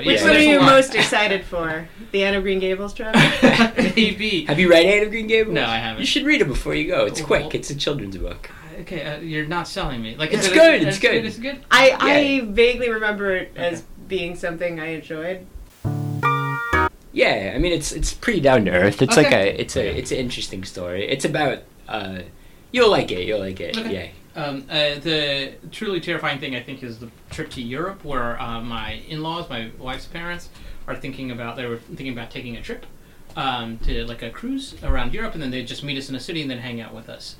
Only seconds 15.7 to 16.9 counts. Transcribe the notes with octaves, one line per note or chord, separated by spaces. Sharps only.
A2 D3
C#3 A#4 D6
E2 D#4 F#4 C#5